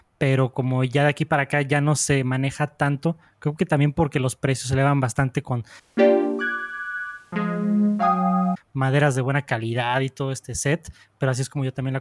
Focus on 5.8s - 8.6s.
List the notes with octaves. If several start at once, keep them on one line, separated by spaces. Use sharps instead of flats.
A#3 D4 F4 G4 D5
D6 F#6 G#6
F3 G#3
F#3 F5 G5 G#5 D#6